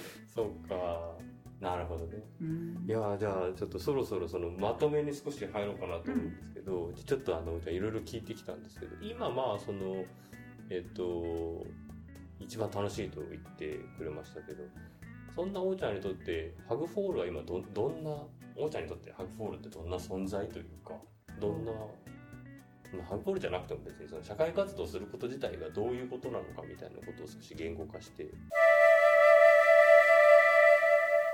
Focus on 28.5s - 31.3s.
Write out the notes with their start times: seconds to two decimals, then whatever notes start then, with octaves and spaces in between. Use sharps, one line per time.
28.52 D5 E5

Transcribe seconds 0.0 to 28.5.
そうかなるほどねうんいやじゃあちょっとそろそろそのまとめに少し入ろうかなと思うんですけど、ちょっとあのじゃあいろいろ聞いてきたんですけど今まあそのえっと一番楽しいと言ってくれましたけどそんなおーちゃんにとってハグフォールは今どどんなおーちゃんにとってハグフォールってどんな存在というかどんな、まあ、ハグフォールじゃなくても別にその社会活動すること自体がどういうことなのかみたいなことを少し言語化して